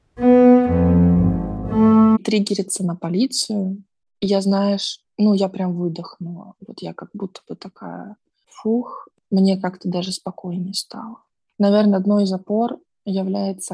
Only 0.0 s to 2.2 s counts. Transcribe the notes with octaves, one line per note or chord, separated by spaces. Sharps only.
B3
F2
G#1
A3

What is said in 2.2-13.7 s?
триггериться на полицию. И я, знаешь, ну, я прям выдохнула. Вот я как будто бы такая, фух, мне как-то даже спокойнее стало. Наверное, одной из опор является